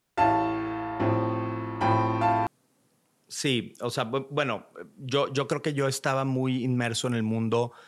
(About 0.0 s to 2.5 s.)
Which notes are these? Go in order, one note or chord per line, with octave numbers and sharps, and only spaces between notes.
A1 A2 E3 F5 A5
A1 A2 F3 C4
A1 A2 F3 C4 G5 B5
F5 A5